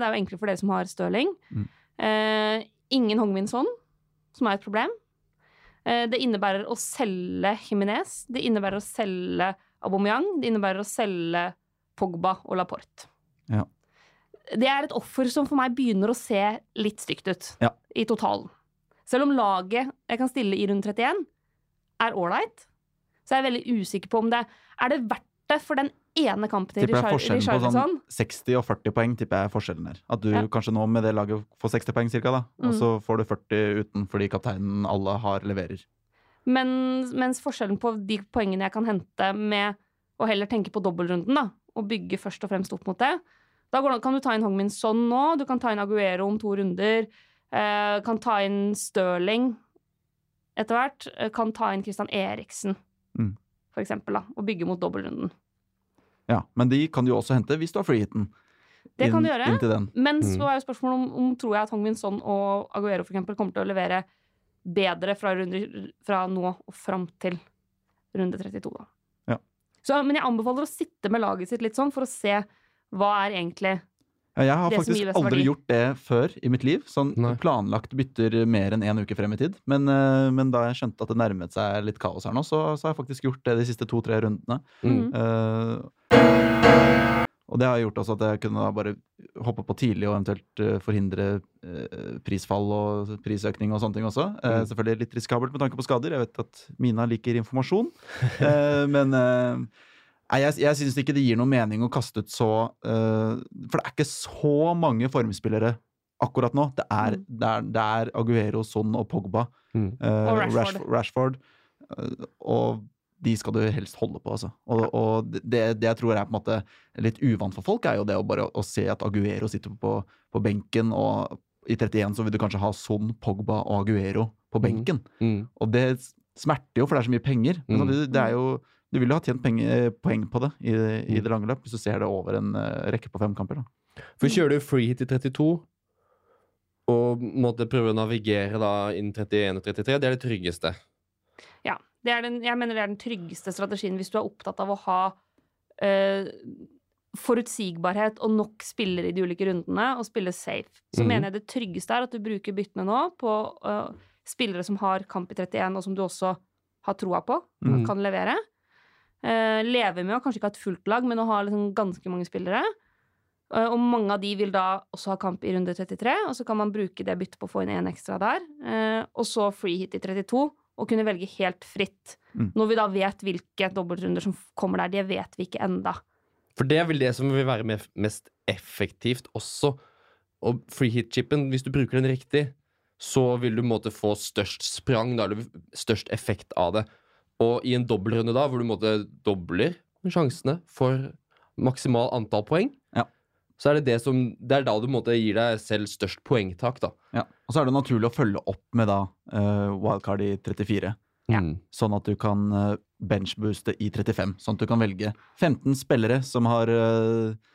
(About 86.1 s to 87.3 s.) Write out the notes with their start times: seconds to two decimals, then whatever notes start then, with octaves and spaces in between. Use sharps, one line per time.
86.11 C#2 B2 A#3 C#4 E4
86.63 C#2 B2 A#3 C#4 E4